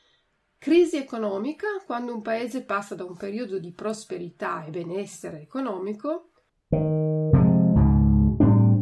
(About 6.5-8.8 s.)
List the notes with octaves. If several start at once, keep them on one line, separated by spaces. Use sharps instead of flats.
D#3
C3 F3 F#3 G#3
C#2 G#2 B2
A2 G3 C4 D4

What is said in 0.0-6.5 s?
Crisi economica, quando un paese passa da un periodo di prosperità e benessere economico